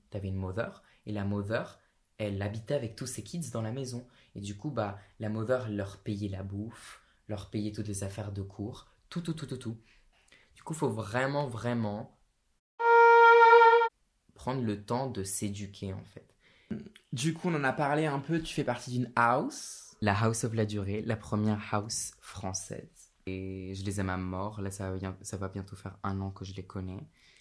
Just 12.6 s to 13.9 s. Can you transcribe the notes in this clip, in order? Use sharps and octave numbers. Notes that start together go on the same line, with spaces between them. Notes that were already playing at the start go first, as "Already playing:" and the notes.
A#4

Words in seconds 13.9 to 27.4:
prendre le temps de s'éduquer, en fait. Du coup, on en a parlé un peu, tu fais partie d'une house. La House of la Durée, la première house française. Et je les aime à mort. Là, ça va, bien- ça va bientôt faire un an que je les connais.